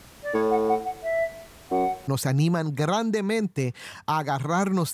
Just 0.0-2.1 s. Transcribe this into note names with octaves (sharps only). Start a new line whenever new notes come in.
D5
A2 C#5
F#5
F#5
F#5
E5
F#2 F#5